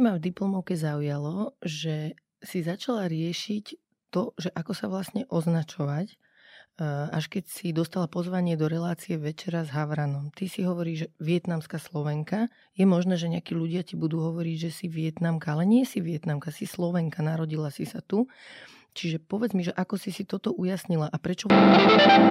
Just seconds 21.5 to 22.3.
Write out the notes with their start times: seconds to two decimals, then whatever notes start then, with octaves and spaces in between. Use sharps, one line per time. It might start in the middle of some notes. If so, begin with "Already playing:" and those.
Already playing: A2 G3 C4
21.74 F4
21.79 G4
21.89 A4
21.99 D5
22.09 G5